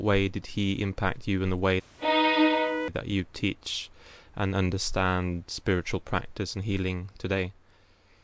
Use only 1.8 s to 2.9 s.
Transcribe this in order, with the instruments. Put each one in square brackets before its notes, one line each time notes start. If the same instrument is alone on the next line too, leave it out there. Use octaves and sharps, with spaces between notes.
[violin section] D#4 [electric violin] B4